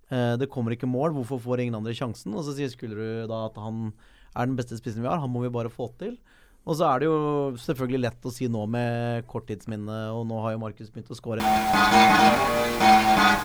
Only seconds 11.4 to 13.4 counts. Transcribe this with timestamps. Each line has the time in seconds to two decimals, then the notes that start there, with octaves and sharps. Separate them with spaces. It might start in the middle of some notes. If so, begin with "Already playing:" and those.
Already playing: G#2
11.73 G2
11.91 G#2
12.09 G2
12.18 G#2
12.27 A#2
12.36 C3
12.45 A#2
12.80 G#2
13.17 G2